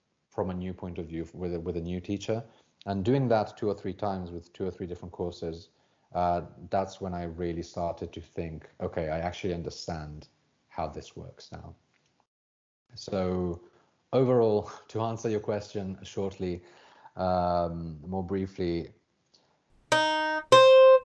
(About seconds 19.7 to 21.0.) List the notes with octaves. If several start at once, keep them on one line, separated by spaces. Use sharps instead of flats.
D#4
C5